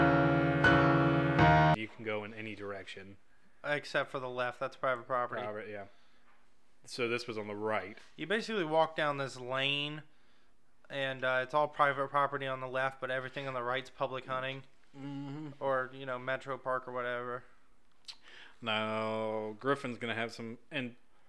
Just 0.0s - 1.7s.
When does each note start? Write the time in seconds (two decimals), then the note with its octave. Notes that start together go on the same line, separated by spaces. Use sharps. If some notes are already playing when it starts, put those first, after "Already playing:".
Already playing: D#2 C#3 E3 F#6
0.64 D#2 C#3 E3 F#6
1.39 D#2 D#3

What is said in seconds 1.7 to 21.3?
you can go in any direction. Except for the left, that's private property. Robert, yeah. So this was on the right. You basically walk down this lane, and uh, it's all private property on the left, but everything on the right's public hunting Mm-hmm. or you know Metro Park or whatever. Now Griffin's gonna have some in,